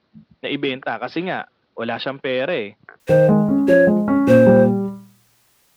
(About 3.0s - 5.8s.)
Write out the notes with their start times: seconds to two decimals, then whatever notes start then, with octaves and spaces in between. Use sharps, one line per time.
3.08 D#3 C5
3.29 G#3
3.48 C#4
3.68 F3 C#5
3.87 G#3
4.08 C#4
4.27 A#2 C5
4.46 G3